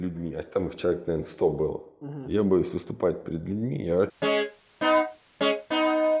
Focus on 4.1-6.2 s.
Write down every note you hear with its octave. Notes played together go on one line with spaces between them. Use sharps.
G#3 C#4
B3 D#4
G#3 C#4
B3 D#4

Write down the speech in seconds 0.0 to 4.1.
людьми, а там их человек, наверное, 100 было. Я боюсь выступать перед людьми. Я говорю, а